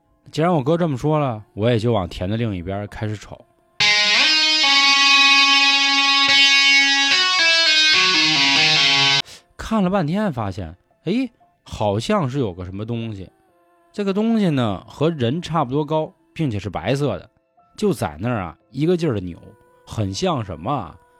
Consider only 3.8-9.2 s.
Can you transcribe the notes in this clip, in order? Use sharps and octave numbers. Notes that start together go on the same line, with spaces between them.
G#3
D#4
C#4
C#4
F#4
E4
D#4
F#3
D#3
C#3
D#3
C#3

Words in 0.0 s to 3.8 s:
既然我哥这么说了，我也就往田的另一边开始瞅，